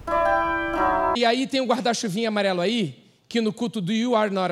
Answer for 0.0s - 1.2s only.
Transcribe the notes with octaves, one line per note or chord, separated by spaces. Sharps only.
E4 D5
G5
F#3 D#4 E4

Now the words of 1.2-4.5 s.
E aí tem o um guarda-chuvinha amarelo aí, que no culto do You Are Not